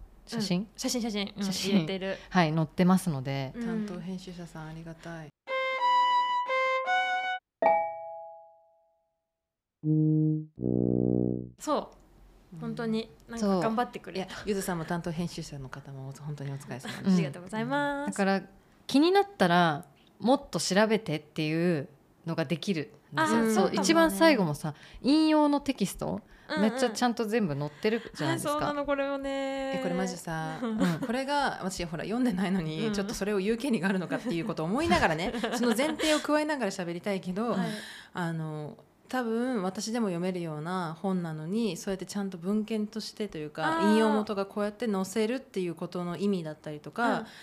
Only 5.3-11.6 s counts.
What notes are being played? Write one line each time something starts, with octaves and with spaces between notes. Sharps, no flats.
C5
B5
C5
F#5
E5 G#5
D#3
B1